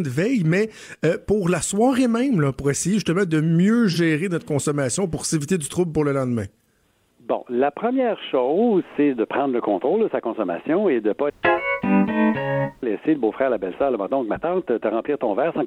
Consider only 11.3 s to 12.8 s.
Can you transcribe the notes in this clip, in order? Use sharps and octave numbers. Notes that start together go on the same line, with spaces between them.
F4 G#4 C5 E5 G#5
B4 C#5
G3 B3 D4
A3 D#4 B4
C#3 G#3 C#5 A#5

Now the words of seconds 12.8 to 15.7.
laisser le beau-frère, la belle-sœur, le donc ma tante, te remplir ton verre sans que